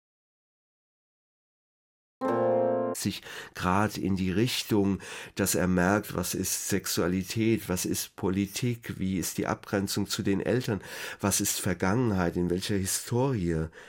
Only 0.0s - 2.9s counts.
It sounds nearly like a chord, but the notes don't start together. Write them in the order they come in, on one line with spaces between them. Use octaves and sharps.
C4 A3 A#2